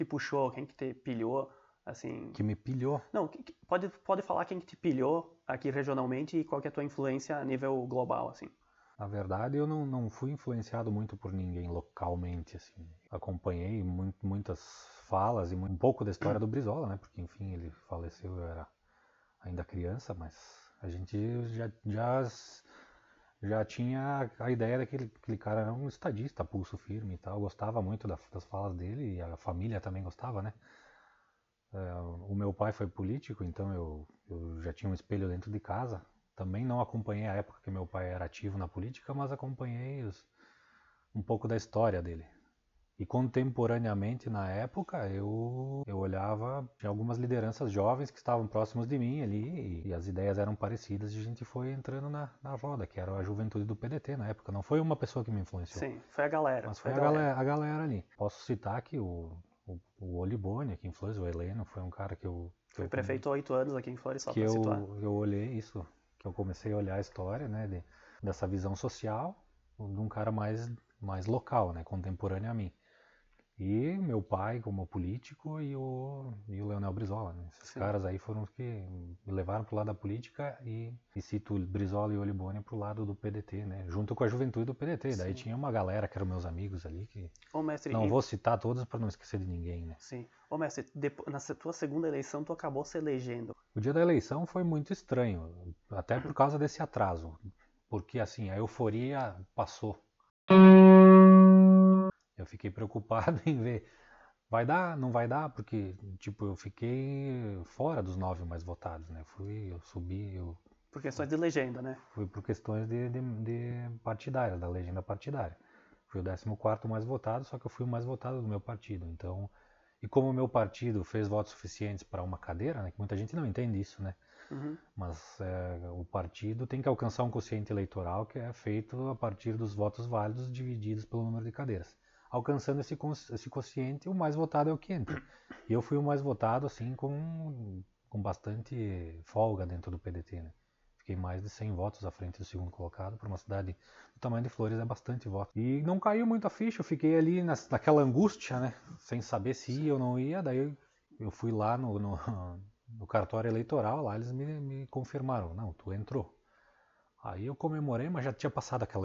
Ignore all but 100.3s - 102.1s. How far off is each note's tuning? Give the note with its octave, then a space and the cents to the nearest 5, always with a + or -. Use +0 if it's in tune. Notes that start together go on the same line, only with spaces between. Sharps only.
F#3 +35